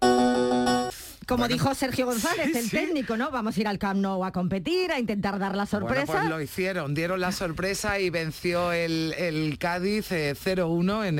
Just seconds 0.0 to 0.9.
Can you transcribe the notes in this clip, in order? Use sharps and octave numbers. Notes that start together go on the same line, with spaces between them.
B2 F#4
B2
B2
B2
B2 F#4